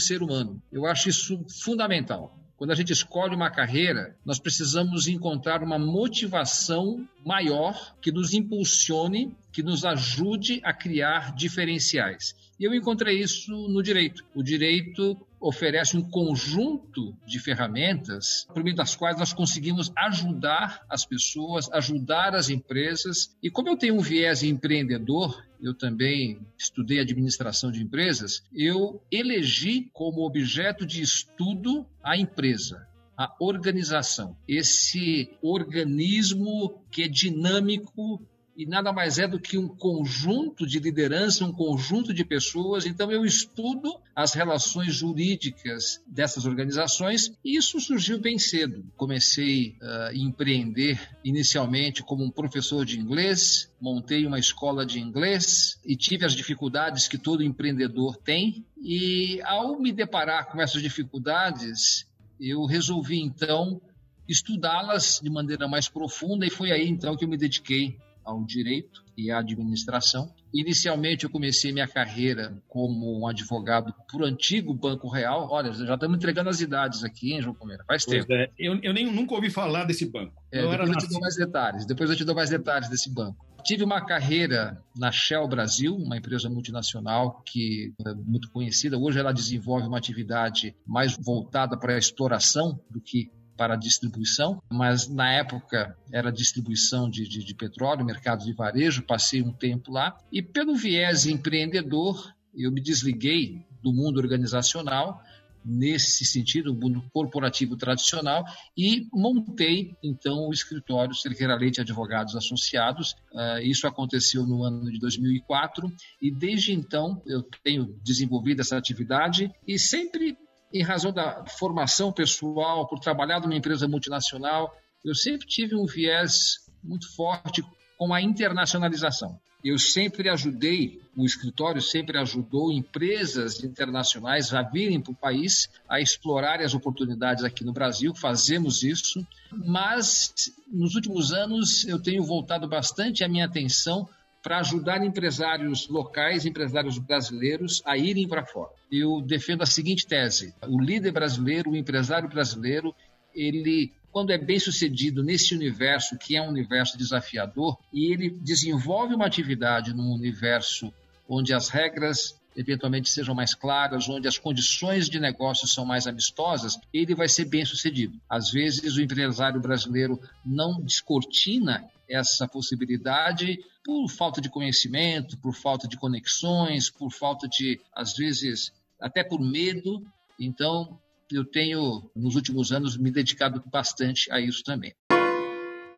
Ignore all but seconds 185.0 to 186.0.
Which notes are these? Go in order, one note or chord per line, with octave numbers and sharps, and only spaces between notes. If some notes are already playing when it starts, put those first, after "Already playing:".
F4 B4 C#6